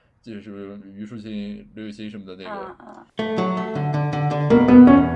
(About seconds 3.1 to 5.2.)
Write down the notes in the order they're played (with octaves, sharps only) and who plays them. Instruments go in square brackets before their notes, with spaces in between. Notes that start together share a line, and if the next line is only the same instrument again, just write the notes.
[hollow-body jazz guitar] A3
F#3
A3
D3
D3
D3
D3
[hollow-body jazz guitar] B2 [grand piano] A#3
[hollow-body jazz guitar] B2 [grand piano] B3
[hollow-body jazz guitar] E2 [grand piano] C#4